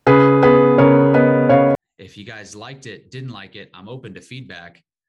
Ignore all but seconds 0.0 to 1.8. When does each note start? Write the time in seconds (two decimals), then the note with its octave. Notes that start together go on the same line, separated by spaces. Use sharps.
0.07 C#3 G#4 B4
0.43 B3 G#4 B4
0.78 C#3 A#4 C#5
1.14 B3 B4 D#5
1.49 C#3 C#5 F5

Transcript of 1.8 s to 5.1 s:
If you guys liked it, didn't like it, I'm open to feedback.